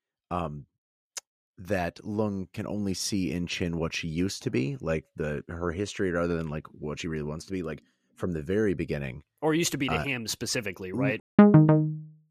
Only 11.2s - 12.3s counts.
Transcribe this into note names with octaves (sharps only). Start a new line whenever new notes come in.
G#3
D#3
D#3